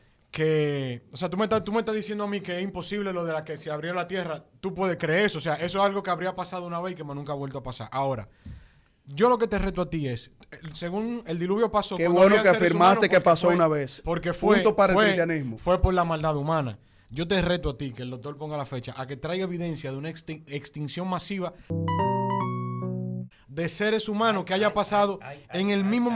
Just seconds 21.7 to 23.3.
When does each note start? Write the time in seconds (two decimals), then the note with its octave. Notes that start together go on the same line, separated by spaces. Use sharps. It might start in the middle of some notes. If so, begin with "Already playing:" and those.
Already playing: G2 E3
21.88 B5
21.99 B2 G3 A#5
22.30 B5
22.40 B2 F#3 C#6
22.82 B2 F#3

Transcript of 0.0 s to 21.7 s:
que, o sea, tú me, estás, tú me estás diciendo a mí que es imposible lo de la que se abrió la tierra. Tú puedes creer eso, o sea, eso es algo que habría pasado una vez y que nunca ha vuelto a pasar. Ahora, yo lo que te reto a ti es, eh, según el diluvio pasó. Qué cuando bueno que afirmaste que pasó fue- una vez. Porque fue, Punto para el cristianismo. fue por la maldad humana. Yo te reto a ti, que el doctor ponga la fecha, a que traiga evidencia de una extin- extinción masiva